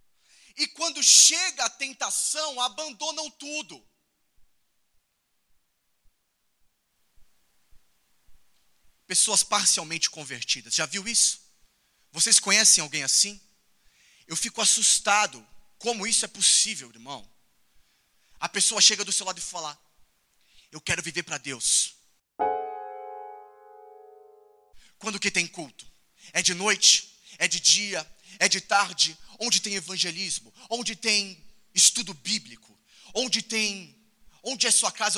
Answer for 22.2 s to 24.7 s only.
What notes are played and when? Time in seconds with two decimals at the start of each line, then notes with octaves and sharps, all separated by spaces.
22.39 G#4 A4 C5 D#5 F#5 G#5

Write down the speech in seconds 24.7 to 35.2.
Quando que tem culto? É de noite? É de dia? É de tarde? Onde tem evangelismo? Onde tem estudo bíblico? Onde tem Onde é sua casa?